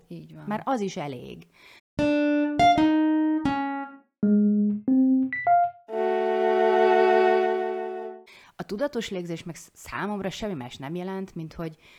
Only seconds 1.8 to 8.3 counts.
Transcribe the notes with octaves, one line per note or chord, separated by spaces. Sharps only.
D4
F5
D#4
C#4
G#3
C4
B6
F5
A3 F#4